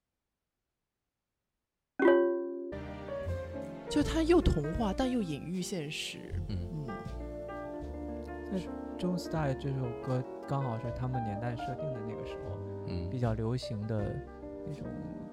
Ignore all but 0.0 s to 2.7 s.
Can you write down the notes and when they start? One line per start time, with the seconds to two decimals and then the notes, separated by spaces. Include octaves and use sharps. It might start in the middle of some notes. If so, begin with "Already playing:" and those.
1.99 C#4
2.02 G4
2.05 F4
2.08 C#5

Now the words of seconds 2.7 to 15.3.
就他又童话但又隐喻现实，嗯。嗯，《Jones Die》这首歌刚好是他们年代设定的那个时候嗯。比较流行的那种